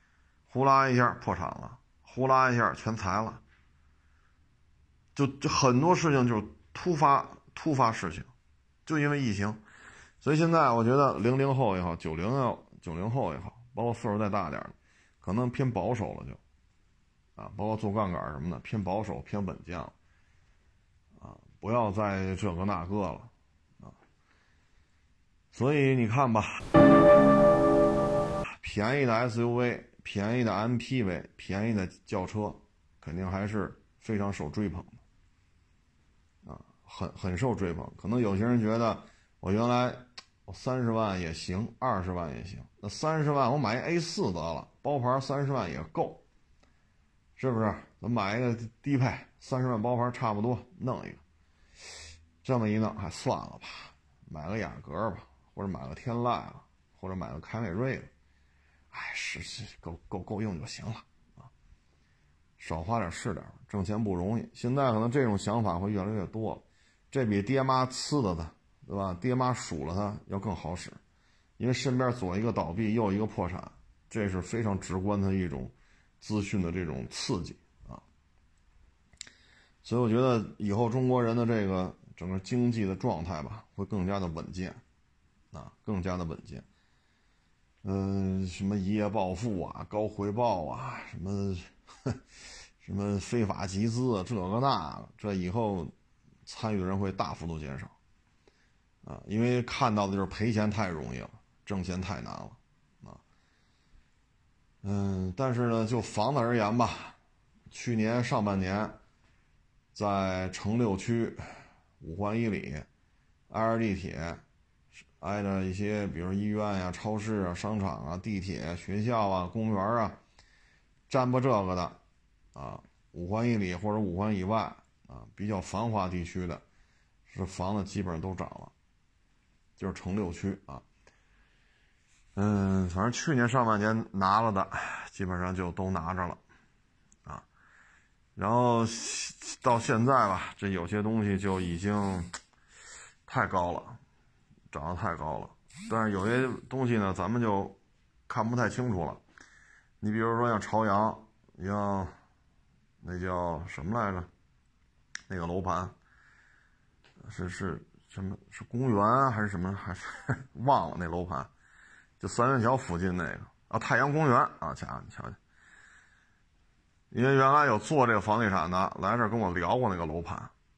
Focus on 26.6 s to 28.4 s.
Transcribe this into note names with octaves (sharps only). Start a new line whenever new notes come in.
C#2 C#3 E3 D5